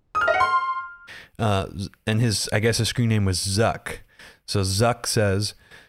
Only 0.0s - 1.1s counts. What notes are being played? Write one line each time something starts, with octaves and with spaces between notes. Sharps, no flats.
D#6
F6
D#5
F#5
C6